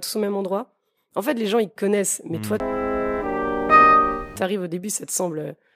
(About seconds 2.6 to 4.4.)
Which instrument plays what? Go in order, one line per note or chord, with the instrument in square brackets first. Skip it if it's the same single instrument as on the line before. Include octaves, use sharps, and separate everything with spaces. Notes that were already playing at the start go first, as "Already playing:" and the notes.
Already playing: [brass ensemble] G#3 C4 E4
F#3 A#3 D4 G4
[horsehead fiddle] D#5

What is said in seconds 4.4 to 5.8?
t'arrives au début, ça te semble,